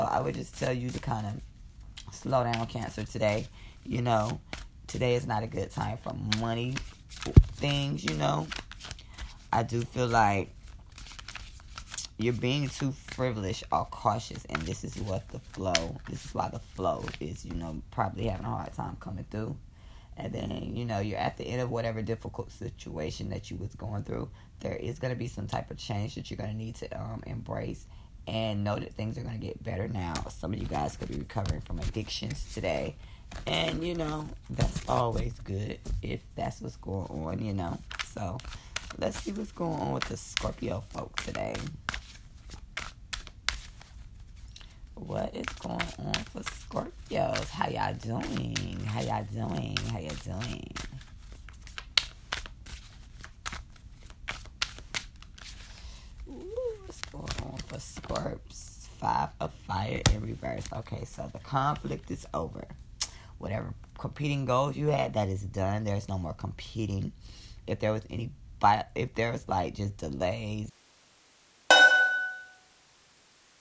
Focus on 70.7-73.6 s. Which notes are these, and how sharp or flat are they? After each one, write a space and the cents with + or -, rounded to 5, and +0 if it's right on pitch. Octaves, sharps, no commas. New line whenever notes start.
F#5 +10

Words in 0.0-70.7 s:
I would just tell you to kind of slow down, Cancer, today. You know, today is not a good time for money things, you know. I do feel like you're being too frivolous or cautious, and this is what the flow, this is why the flow is, you know, probably having a hard time coming through. And then, you know, you're at the end of whatever difficult situation that you was going through. There is going to be some type of change that you're going to need to um, embrace and know that things are going to get better now. Some of you guys could be recovering from addictions today. And, you know, that's always good if that's what's going on, you know. So, let's see what's going on with the Scorpio folks today. What is going on for Scorpios? How y'all doing? How y'all doing? How y'all doing? Fire in reverse. Okay, so the conflict is over. Whatever competing goals you had, that is done. There's no more competing. If there was any if there was like just delays